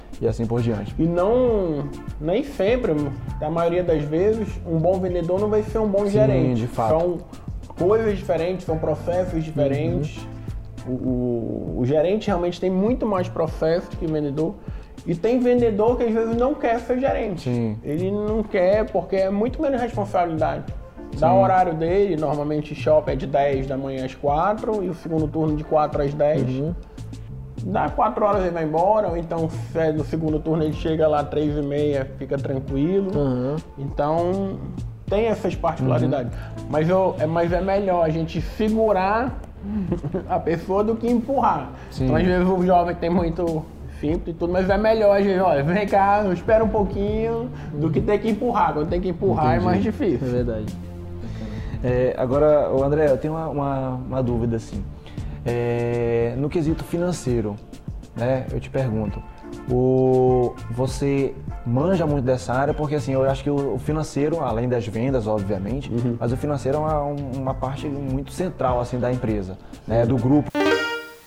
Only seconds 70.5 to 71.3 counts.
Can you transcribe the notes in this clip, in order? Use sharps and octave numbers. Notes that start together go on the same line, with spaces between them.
D4
G4
D#4
A#4